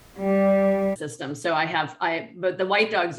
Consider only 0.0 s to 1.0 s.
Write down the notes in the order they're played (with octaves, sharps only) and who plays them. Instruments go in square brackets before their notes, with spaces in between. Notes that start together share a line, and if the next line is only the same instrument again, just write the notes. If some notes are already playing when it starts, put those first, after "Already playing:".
[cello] G3 [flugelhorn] G4